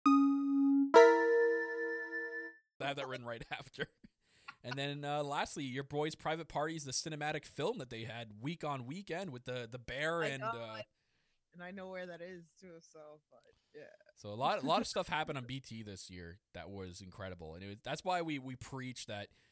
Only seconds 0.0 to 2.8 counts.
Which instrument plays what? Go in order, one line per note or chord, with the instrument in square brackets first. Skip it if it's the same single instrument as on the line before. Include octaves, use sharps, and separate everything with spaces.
[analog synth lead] C#4 [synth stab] D#6
[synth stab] E4 A#4 B6 [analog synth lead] A6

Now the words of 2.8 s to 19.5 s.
I have that written right after. And then uh, lastly, your boys' private parties, the cinematic film that they had week on weekend with the the bear I and uh, And I know where that is too. So, but yeah. so a lot a lot of stuff happened on BT this year that was incredible, and it was, that's why we we preach that